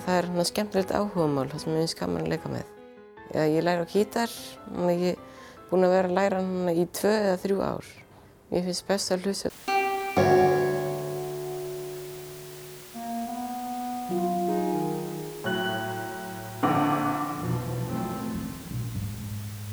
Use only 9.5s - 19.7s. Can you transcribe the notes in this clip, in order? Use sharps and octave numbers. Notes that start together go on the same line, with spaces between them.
G4
D2 C#5 F#5
A#3
B3
F#3 F4
D#4 G#4
D#3
A2 F#3 F#6
A#1 D3 F#5 D6
F1 B1 E2 B2 F3
A1 F#2 F3 F#3 A3 C4
D#3
A#1
G#2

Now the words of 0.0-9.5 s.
það er svona skemmtilegt áhugamál það sem ég finnst gaman að leika með. Ég læra á gítar og ég er búin að vera að læra hann í tvö eða þrjú ár. Mér finnst best að hlusta